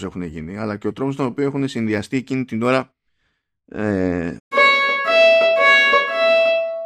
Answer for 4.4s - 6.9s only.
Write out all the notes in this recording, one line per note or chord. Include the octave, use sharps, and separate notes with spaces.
C#5
E5
C#5
E5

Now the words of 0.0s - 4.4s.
έχουν γίνει, αλλά και ο τρόπος τον οποίο έχουν συνδυαστεί εκείνη την ώρα ε,